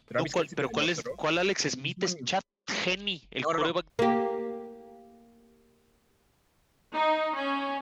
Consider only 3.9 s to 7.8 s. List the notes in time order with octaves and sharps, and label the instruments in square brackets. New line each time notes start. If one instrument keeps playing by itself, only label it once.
[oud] A#3 G4
[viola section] D#4
C#4